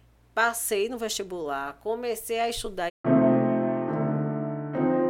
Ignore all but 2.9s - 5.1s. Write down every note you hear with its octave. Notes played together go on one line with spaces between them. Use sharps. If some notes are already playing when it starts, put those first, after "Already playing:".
C3 F3 A3 C4 D#4
D3 A3 D#4
F3 C4 D#4